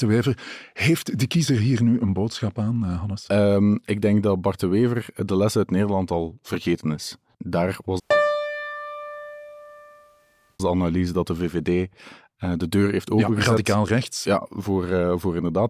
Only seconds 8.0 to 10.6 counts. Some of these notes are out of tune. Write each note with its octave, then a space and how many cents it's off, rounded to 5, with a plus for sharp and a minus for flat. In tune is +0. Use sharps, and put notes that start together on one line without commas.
D5 +10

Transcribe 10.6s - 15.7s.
de analyse dat de VVD de deur heeft opengezet. Ja, radicaal rechts. Ja, voor, voor inderdaad